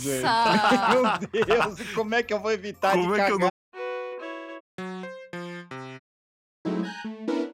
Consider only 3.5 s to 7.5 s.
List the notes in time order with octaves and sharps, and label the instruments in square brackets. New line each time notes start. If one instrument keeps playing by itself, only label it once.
[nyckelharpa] F#4 B4
E4 C#5
[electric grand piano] F#3
C5
F3
C3
[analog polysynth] F#3 G#3 A3 C4 D#4 E4
G#5 A#5 F#6 G6
A3
B3 C#4 D4 E4 A#4 B4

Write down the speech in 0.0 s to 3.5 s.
isso, gente. Meu Deus, como é que eu vou evitar Como de é que eu cagar?